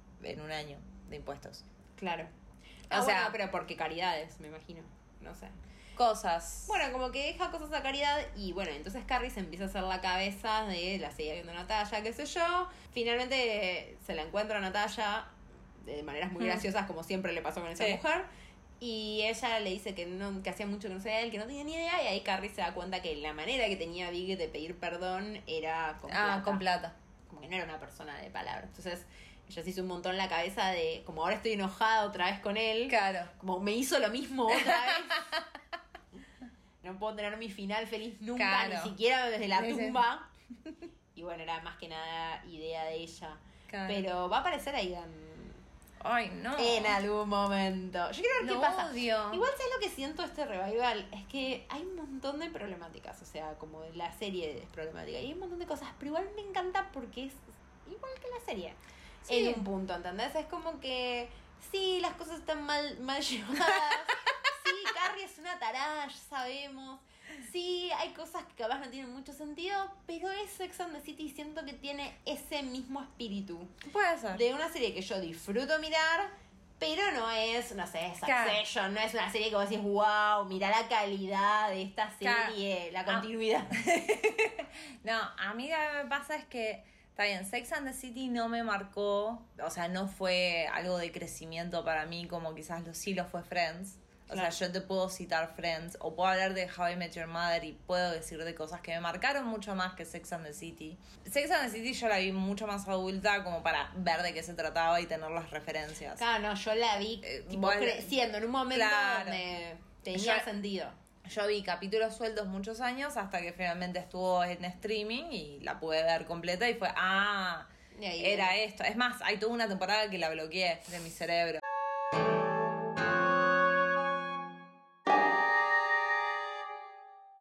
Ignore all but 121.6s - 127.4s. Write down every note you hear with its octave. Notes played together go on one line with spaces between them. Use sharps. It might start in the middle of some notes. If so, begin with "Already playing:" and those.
C#5 A5
E3 G3 A3
F3 C4 C#5 D#6 F#6
G#5 C#6
G4 G#4 D5 G5 G#5 A#5